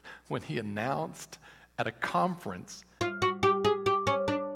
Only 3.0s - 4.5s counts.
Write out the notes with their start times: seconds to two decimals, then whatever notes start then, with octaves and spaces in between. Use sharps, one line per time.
3.01 F4
3.22 F#4
3.43 G4
3.65 G#4
3.86 G4
4.07 C#4
4.28 D4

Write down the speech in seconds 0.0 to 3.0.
when he announced at a conference